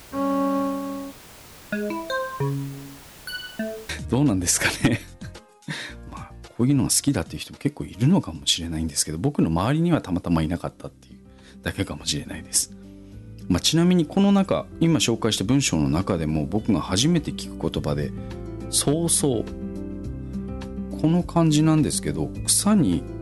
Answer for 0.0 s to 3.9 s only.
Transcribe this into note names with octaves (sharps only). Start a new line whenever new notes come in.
G3 C#4
G#3
E4
C5
C#3
F#6
A3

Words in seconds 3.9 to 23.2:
どうなんですかね。まあこういうのが好きだっていう人も結構いるのかもしれないんですけど僕の周りにはたまたまいなかったっていうだけかもしれないです、まあ、ちなみにこの中今紹介した文章の中でも僕が初めて聞く言葉で「そうそう」この漢字なんですけど草に